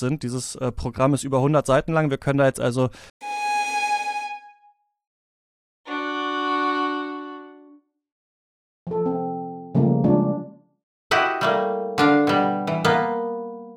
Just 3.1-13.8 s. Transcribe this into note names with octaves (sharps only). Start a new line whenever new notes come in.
G#5
D4 F#4
F3 A4
C4
C#3 F3 G3 A3 A#3 C#4
F3 G#3 C#4 D4 F4
E4 F#4 G4 D#5
G3 A3 A#3
D3 D4 F5
B2 G3
E3
A#3 B3